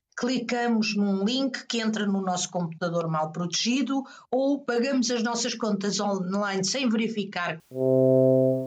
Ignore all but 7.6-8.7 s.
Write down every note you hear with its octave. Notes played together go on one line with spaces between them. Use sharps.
C3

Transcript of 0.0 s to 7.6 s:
clicamos num link que entra no nosso computador mal protegido ou pagamos as nossas contas online sem verificar